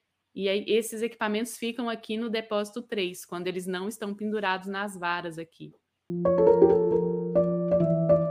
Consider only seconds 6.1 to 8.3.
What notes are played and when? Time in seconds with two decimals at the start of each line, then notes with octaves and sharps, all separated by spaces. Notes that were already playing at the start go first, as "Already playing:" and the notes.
Already playing: F3
6.25 C#5
6.38 A4
6.47 F3 A#4
6.62 G4
6.69 A4
6.91 F3 A#4
7.35 F3 D5
7.71 D5
7.80 E3 E5
8.09 D5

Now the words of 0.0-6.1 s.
E aí esses equipamentos ficam aqui no depósito 3, quando eles não estão pendurados nas varas aqui.